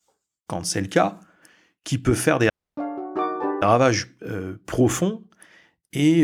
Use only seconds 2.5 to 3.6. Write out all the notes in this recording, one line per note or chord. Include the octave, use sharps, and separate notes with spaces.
D4 C#5 F5
F#4
D#4 F#4 A#4 D6
D4 G4 B4 A5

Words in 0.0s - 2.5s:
quand c'est le cas, qui peut faire des